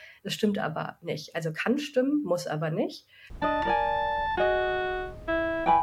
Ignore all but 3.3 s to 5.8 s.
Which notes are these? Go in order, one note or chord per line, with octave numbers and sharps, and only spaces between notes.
D4 D#5 A5
A#4 D5 G#5
F#4 G#4 D#5
E4
E3 G5 G#5 B5